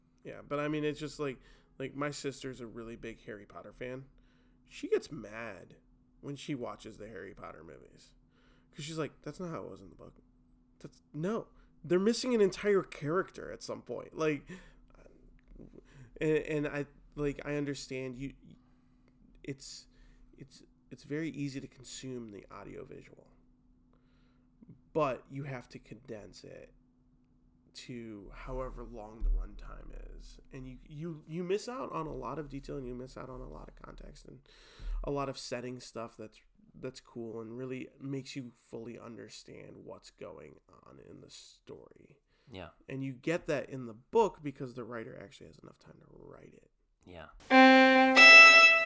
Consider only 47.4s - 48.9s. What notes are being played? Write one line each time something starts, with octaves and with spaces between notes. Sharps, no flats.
C4
E5 E6